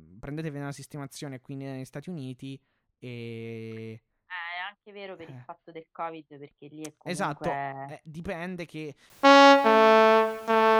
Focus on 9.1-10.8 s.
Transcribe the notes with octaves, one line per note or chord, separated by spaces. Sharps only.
C#4
A3
A3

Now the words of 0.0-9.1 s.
prendetevi una sistemazione qui negli Stati Uniti e... Eh, è anche vero per il Eh. fatto del Covid, perché lì è comunque... Esatto, eh, dipende che...